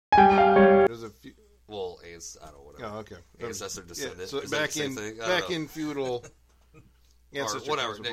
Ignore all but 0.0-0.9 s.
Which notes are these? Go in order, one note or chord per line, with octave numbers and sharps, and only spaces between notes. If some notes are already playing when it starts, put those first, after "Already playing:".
G#5
G3 G5
F5
G3 C#5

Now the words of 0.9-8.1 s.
There's a few, Well, ans- I don't know whatever. oh, okay. Ancestor Yeah, descendant. so Is back in thing? I don't back know. in feudal. or whatever.